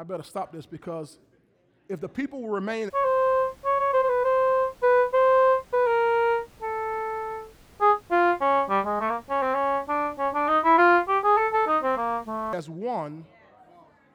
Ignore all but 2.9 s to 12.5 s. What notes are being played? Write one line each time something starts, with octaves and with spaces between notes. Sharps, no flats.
C#5
C5
C#5
C#5
C5
C5
B4
C5
B4
C5
B4
A#4
A4
G#4
F4
C#4
G3
G#3
A3
A#3
C#4
C4
C#4
D4
C#4
D4
D#4
E4
F4
G4
G#4
A4
A4
D#4
C4
A#3
A3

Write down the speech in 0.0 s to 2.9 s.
better stop this because if the people remain